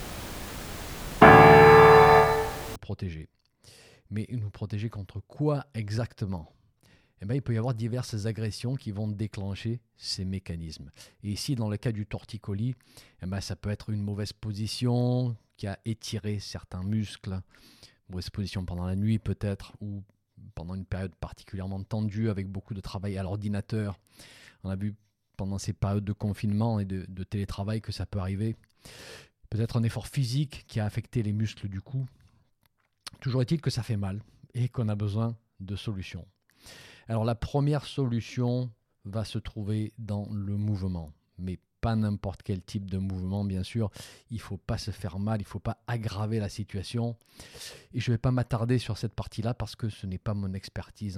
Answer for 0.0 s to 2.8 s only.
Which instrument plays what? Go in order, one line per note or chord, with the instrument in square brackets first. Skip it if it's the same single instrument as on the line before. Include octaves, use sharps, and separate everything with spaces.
[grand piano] A1 D2 [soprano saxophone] A4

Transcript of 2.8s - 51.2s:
protéger. Mais nous protéger contre quoi exactement? Eh bien, il peut y avoir diverses agressions qui vont déclencher ces mécanismes. Et ici, dans le cas du torticolis, eh bien, ça peut être une mauvaise position qui a étiré certains muscles, mauvaise position pendant la nuit peut-être, ou pendant une période particulièrement tendue avec beaucoup de travail à l'ordinateur. On a vu pendant ces périodes de confinement et de, télétravail que ça peut arriver. Peut-être un effort physique qui a affecté les muscles du cou. Toujours est-il que ça fait mal et qu'on a besoin de solutions. Alors la première solution va se trouver dans le mouvement, mais pas n'importe quel type de mouvement, bien sûr. Il ne faut pas se faire mal, il ne faut pas aggraver la situation. Et je ne vais pas m'attarder sur cette partie-là parce que ce n'est pas mon expertise.